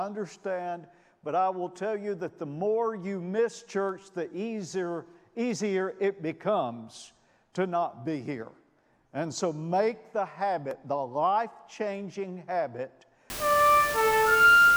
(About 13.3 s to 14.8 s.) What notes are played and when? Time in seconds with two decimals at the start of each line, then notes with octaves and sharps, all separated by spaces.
13.42 D5
13.96 A4
14.28 F6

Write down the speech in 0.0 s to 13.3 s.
understand, but I will tell you that the more you miss church, the easier, easier it becomes to not be here. And so make the habit, the life changing habit,